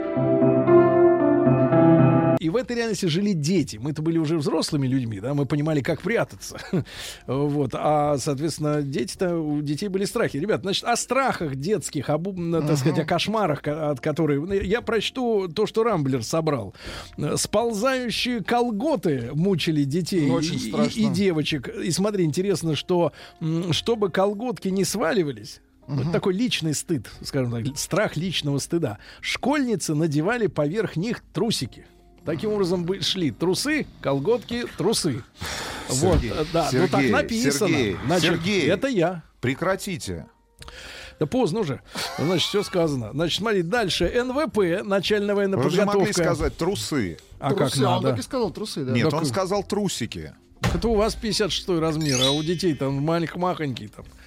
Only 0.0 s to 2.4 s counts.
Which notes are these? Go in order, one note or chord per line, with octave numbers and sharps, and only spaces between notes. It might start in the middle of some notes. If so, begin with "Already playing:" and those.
Already playing: G3 E4
C3
C3
F4
F4
D4
C3
E3
C3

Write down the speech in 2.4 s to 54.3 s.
И в этой реальности жили дети. Мы-то были уже взрослыми людьми, да, мы понимали, как прятаться. Вот. А, соответственно, дети-то, у детей были страхи. Ребят, значит, о страхах детских, об, так сказать, о кошмарах, ко- от которых... Я прочту то, что Рамблер собрал. Сползающие колготы мучают мучили детей Ну, очень и- и, страшно. и девочек. И смотри, интересно, что чтобы колготки не сваливались, вот такой личный стыд, скажем так, страх личного стыда. Школьницы надевали поверх них трусики. Таким образом шли трусы, колготки, трусы. вот, Сергей, э, да, ну так Сергей, написано. Сергей, Значит, Сергей. это я. Прекратите. Да поздно уже. Значит, все сказано. Значит, смотри, дальше. НВП, начальная военная Вы подготовка. могли сказать трусы. А как Трусы, а он надо? так и сказал трусы, да. Нет, Так- он сказал трусики. Это у вас 56 размер, а у детей там маленький махонький там.